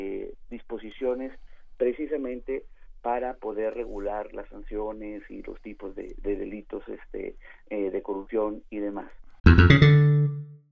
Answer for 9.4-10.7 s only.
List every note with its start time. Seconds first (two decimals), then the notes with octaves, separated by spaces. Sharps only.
9.46 E2
9.58 F2
9.70 C#3
9.82 D3